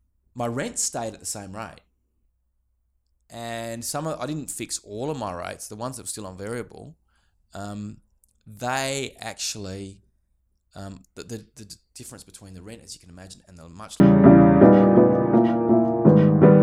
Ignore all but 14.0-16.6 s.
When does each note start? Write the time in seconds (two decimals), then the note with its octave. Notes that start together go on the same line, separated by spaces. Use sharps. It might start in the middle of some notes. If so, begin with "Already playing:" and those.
Already playing: E2 C#3 G3
14.24 E2 C#3 G3
14.61 A#2 G3 B3 D#4
14.96 A#2 G3 B3 D#4
15.33 A#2 A#3 E4
15.69 A#2 A#3 E4
16.05 G#2 D#3 G3 B3
16.42 D#3 G3 B3